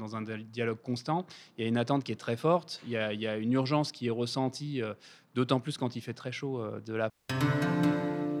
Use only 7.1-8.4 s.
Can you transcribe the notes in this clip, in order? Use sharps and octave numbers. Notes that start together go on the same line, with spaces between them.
C3
D3
F3
D3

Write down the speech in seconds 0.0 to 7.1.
dans un dialogue constant. Il y a une attente qui est très forte. Il y a, une urgence qui est ressentie, d'autant plus quand il fait très chaud, de la